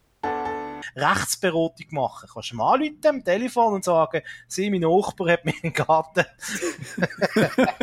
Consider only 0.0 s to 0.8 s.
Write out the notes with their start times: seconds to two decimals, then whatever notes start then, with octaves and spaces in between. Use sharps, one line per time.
0.23 D2 D3 B3 D4 A4
0.45 A4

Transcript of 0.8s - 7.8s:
Rechtsberatung machen. Kannst du mal anrufen am Telefon und sagen, sie, mein Nachbar hat mir im Garten